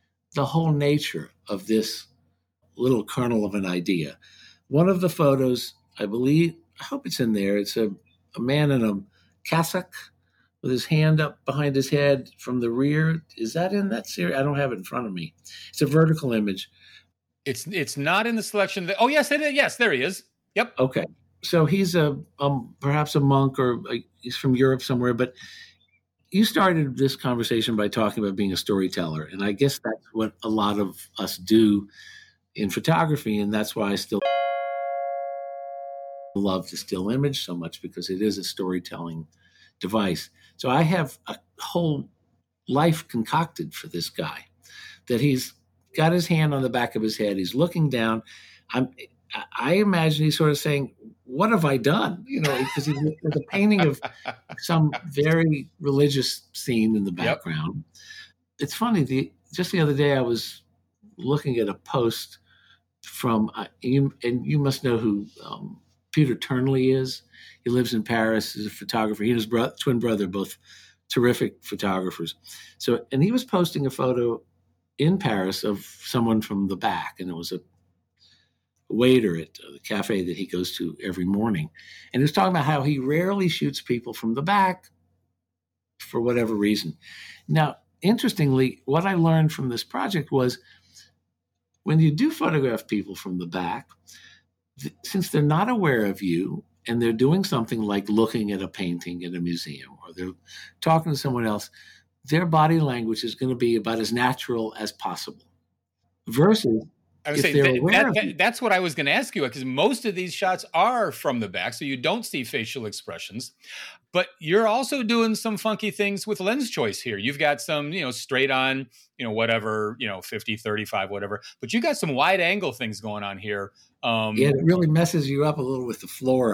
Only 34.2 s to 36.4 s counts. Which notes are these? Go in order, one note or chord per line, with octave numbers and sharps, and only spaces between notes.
C#5 F5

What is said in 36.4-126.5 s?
love the still image so much because it is a storytelling device. So I have a whole life concocted for this guy that he's got his hand on the back of his head. He's looking down. I'm, I imagine he's sort of saying, "What have I done?" You know, because he's a painting of some very religious scene in the background. Yep. It's funny. The just the other day, I was looking at a post from, uh, you, and you must know who um, Peter Turnley is. He lives in Paris. He's a photographer. He and his bro- twin brother, both terrific photographers. So, and he was posting a photo in Paris of someone from the back, and it was a waiter at the cafe that he goes to every morning. And he was talking about how he rarely shoots people from the back for whatever reason. Now, interestingly, what I learned from this project was when you do photograph people from the back, th- since they're not aware of you and they're doing something like looking at a painting in a museum or they're talking to someone else, their body language is going to be about as natural as possible. Versus I was saying that, that, that's what I was going to ask you because most of these shots are from the back, so you don't see facial expressions. But you're also doing some funky things with lens choice here. You've got some, you know, straight on, you know, whatever, you know, 50, 35, whatever. But you got some wide angle things going on here. Um, yeah, it really messes you up a little with the floor,